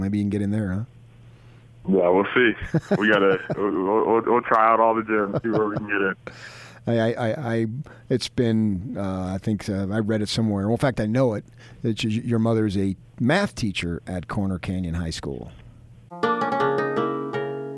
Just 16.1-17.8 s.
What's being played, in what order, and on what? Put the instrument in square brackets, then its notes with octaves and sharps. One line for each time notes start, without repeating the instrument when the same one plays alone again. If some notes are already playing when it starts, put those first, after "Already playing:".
Already playing: [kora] F3
A#3 D4
C#4
C#4
C#3 D4
D#4
A#3 E4
C#3 A#4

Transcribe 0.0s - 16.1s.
Maybe you can get in there, huh? Yeah, we'll see. We gotta we'll, we'll, we'll try out all the gyms, see where we can get in. I, I, I, it's been, uh, I think uh, I read it somewhere. Well, in fact, I know it. That your mother is a math teacher at Corner Canyon High School.